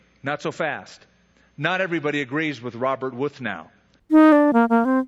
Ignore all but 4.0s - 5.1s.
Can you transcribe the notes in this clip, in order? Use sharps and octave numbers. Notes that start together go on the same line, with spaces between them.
D#4
D4
A#3
A#3
C4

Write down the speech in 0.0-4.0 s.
Not so fast. Not everybody agrees with Robert Wuthnow.